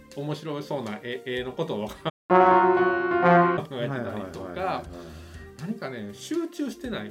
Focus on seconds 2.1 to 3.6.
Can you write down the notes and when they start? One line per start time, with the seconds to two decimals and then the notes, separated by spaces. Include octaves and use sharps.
2.30 F#3 F4
2.40 F#4
2.51 F4
2.77 F#4
3.11 F4
3.23 F3 F#4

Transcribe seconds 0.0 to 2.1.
面白そうな絵絵のことを考